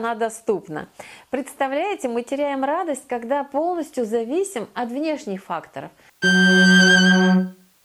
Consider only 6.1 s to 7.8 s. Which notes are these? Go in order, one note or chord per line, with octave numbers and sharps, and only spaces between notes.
F#3 G6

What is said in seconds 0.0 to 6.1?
она доступна. Представляете, мы теряем радость, когда полностью зависим от внешних факторов